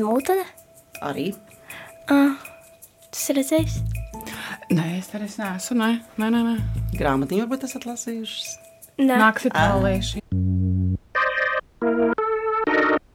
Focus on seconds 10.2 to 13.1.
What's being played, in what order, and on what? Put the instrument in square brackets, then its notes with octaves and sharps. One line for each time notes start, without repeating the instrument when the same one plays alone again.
[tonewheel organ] F#2
C5 D5 D#5
A#3 E4 A#4
A4
D4 D#4 F#4 A4 A#4 D#5